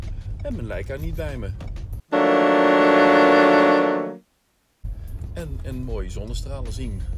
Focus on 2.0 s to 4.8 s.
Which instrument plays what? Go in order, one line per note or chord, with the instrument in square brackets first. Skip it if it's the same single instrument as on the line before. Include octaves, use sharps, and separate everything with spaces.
[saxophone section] D#3 F3 F#3 A3 A#3 D4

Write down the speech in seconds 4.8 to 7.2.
En, en mooie zonnestralen zien